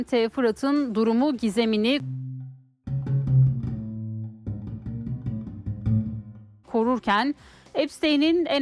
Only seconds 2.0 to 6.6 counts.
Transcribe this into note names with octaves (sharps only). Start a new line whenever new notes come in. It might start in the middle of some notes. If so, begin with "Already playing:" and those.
Already playing: C3
C#3
C#3
C3
A#2
A#2
A2
G#2
A2
A#2
B2
A2
G2
G#2
A2
G#2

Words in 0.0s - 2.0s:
T. Fırat'ın durumu gizemini